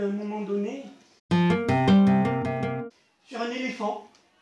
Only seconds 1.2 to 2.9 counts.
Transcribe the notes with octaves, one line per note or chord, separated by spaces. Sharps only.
F3
A#3
C3
G3 C5
C3
A#3
C3
A#3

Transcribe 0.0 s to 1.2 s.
un moment donné,